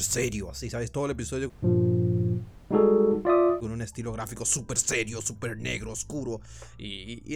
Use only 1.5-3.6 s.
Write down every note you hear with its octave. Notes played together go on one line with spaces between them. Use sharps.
G2 A#2 F3
G3 G#3 D#4 F#4 G#4 A4
F4 D5 E5 D#6